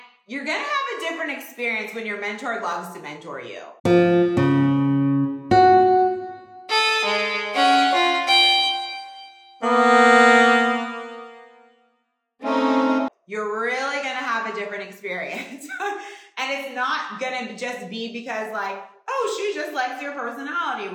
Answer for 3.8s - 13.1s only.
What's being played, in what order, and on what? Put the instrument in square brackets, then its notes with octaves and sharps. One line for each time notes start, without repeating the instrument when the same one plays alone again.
[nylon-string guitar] F3
C#3
F#4
[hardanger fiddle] A4 D#6
G#3
C#4 F#5
F4
G5
[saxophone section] A#3 B3
[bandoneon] A3 C#4 [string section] C4 D#4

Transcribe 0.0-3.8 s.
you're going to have a different experience when your mentor loves to mentor you.